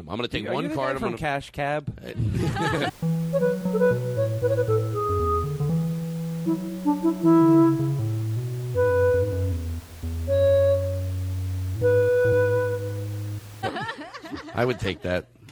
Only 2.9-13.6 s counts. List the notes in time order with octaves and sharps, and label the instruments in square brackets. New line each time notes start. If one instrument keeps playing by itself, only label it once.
[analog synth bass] E3
[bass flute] C#5
[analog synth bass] F#3 [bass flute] B4
[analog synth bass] F#3
[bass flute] A4
B4
[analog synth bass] B2
[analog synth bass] A2 [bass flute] C#5
[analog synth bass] A2 [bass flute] B4
[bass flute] C#5
B4
[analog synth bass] A2 [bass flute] A4
[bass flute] G#4
[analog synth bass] F#2
E2
D3
D3
E3
[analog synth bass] F#3 [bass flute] E4
[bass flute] D4
E4
[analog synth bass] E3 [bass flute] E4
[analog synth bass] D3
C#3
C#3
A2
B2
[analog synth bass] F#2 [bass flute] B4
[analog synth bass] G#2
F#2
F#2
G#2
F#2
E2
E2
[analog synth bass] F#2 [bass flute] C#5
[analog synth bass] A2
[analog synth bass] G#2 [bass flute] B4
[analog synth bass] A2
G#2
A2
G#2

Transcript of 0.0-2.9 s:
them. I'm going to take Are one card. I'm from gonna, Cash Cab.